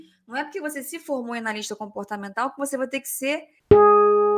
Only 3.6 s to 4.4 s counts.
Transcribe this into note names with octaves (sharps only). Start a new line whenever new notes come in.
G#4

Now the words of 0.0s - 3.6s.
Não é porque você se formou em analista comportamental que você vai ter que ser